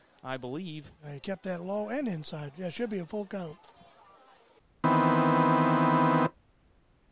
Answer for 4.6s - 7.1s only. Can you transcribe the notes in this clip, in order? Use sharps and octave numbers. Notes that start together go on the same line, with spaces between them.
D#3 E3 B3 C4